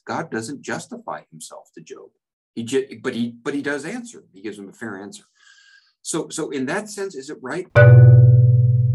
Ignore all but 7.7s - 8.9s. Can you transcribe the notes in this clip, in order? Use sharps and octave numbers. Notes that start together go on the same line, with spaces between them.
G#2 B2 D5 F#6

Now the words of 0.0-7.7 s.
God doesn't justify himself to Job. He, but he, but he does answer. He gives him a fair answer. So, so in that sense, is it right?